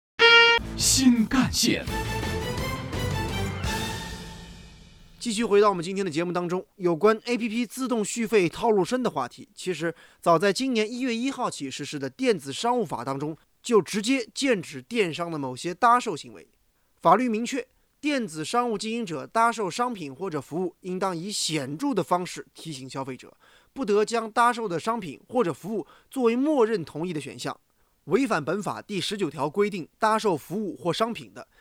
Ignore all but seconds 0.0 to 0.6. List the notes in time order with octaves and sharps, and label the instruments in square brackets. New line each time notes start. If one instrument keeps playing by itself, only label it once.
[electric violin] A#4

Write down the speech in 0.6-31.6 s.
新干线。继续回到我们今天的节目当中，有关 APP 自动续费套路深的话题，其实早在今年一月一号起实施的电子商务法当中，就直接禁止电商的某些搭售行为。法律明确。电子商务经营者搭售商品或者服务，应当以显著的方式提醒消费者，不得将搭售的商品或者服务作为默认同意的选项。违反本法第十九条规定搭售服务或商品的，